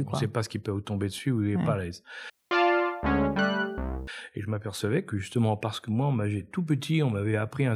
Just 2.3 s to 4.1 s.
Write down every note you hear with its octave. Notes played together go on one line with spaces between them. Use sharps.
F4 D5 F5 A5
D2 D3 G#3 C#4
G3 A3 F#6
C2